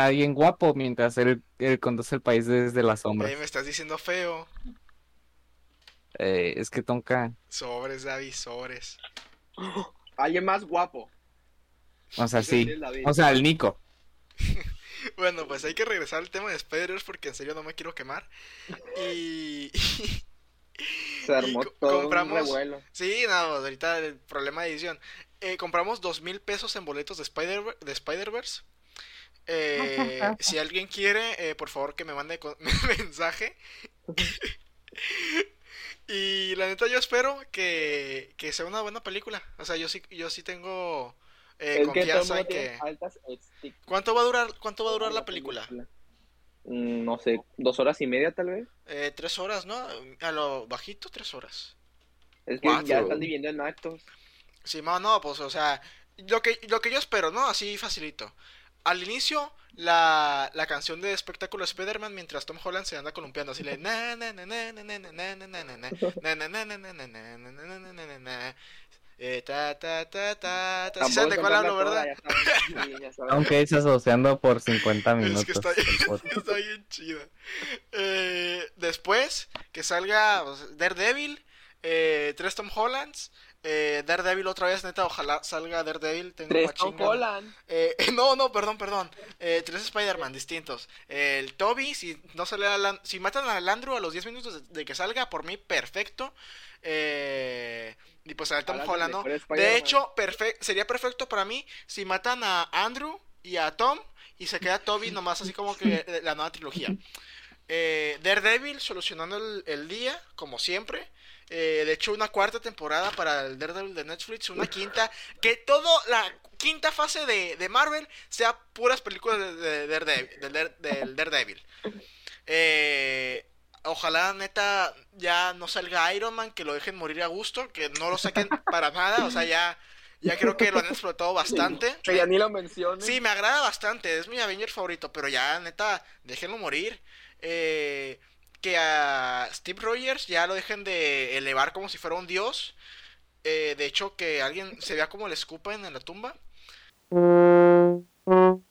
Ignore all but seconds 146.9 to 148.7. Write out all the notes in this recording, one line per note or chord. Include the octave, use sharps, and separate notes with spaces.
F3
F#3